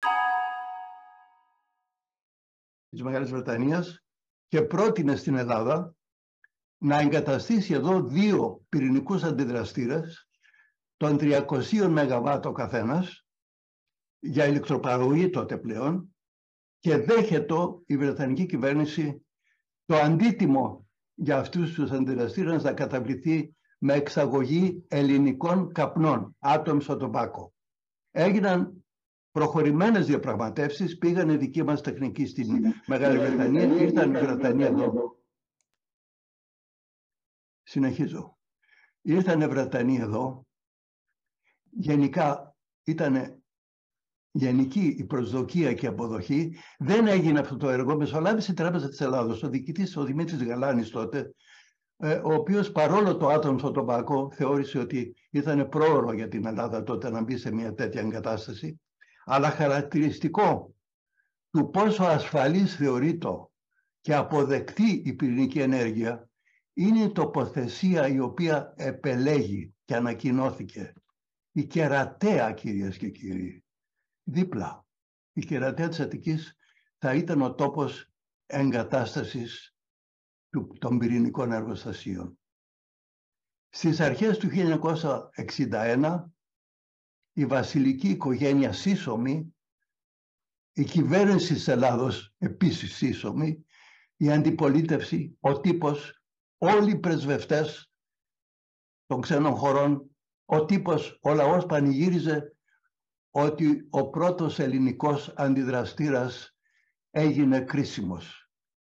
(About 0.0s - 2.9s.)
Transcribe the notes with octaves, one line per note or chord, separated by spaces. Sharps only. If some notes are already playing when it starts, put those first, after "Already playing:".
F#5 G#5 A#5 B5 D#6 G#6